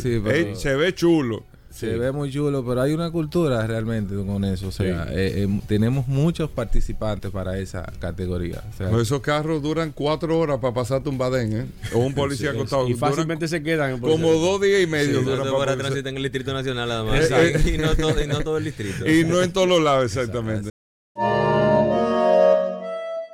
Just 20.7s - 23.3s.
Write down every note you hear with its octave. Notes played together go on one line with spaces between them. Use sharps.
D2 A#2 G#3 F4 D5 A#5
F#3 A#3 C#5 D#5
E5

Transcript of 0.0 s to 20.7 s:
Sí, pero Ey, se ve chulo. Se ve muy chulo, pero hay una cultura realmente con eso. O sea, eh, eh, tenemos muchos participantes para esa categoría. O sea, Pero Esos carros duran cuatro horas para pasarte un badén, ¿eh? O un policía acostado. Y Duran fácilmente se quedan. como dos días y medio. Sí, no duran para tránsito en el Distrito Nacional nada más. Eh, y, no todo, y no todo el distrito. y no en todos los lados, exactamente.